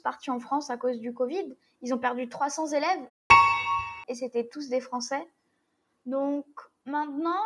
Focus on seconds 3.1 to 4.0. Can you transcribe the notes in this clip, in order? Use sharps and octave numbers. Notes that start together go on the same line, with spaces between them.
A#5 C#6 C#7 E7